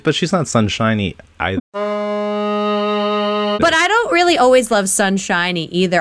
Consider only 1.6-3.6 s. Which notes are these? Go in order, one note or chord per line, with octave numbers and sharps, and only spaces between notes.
G#3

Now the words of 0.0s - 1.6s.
but she's not sunshiny either.